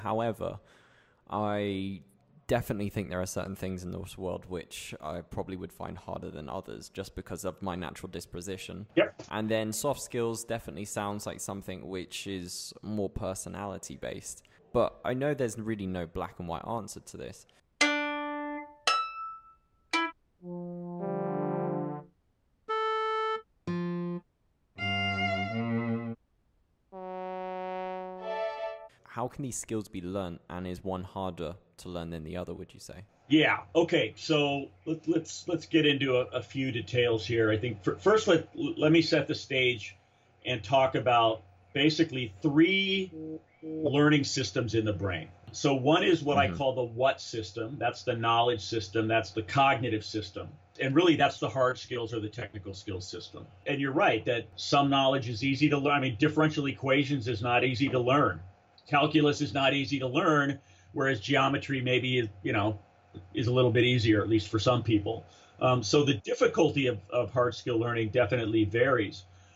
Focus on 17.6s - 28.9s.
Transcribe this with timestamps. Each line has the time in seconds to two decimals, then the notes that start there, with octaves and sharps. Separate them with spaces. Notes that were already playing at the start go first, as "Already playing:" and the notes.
17.81 D4
18.87 E6
19.93 E4
20.42 F3
21.00 D3 G3
22.69 A4
23.67 F3
24.78 G2 F5
25.51 A#2
26.94 F#3
28.22 A4 D5 E5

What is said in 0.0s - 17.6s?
However, I definitely think there are certain things in this world which I probably would find harder than others just because of my natural disposition. Yep. And then soft skills definitely sounds like something which is more personality based. But I know there's really no black and white answer to this.